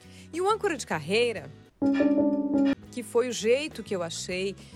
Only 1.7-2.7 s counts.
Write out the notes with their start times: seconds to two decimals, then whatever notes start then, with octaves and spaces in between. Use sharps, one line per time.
1.82 C#4
2.00 D4
2.18 D4
2.54 C#4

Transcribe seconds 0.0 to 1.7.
E o Âncora de Carreira,